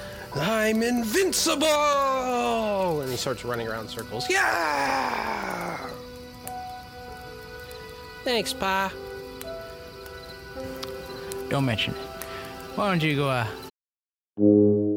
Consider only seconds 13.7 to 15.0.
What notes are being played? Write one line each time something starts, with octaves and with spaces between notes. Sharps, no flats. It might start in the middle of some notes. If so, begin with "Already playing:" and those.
G#2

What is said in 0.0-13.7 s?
I'm invincible, and he starts running around in circles. Yeah. Thanks, Pa. Don't mention it. Why don't you go uh,